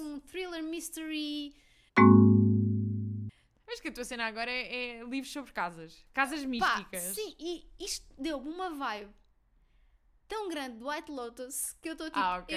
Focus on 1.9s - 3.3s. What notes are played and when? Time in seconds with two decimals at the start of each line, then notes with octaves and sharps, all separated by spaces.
1.97 G#2 G#3 A#3 C4 F#4 C#6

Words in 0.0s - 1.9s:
um thriller mystery.